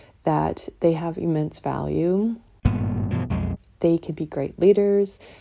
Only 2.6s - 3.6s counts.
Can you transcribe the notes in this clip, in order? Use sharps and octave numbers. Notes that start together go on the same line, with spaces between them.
G#1 G2 A#2 B3
G2 B2 E3 F3
B1 F2 G#3